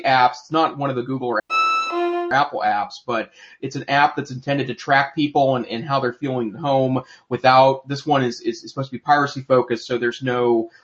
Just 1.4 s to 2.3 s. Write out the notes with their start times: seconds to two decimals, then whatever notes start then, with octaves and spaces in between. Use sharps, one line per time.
1.51 E6
1.93 F4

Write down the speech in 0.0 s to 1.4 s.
apps. It's not one of the Google or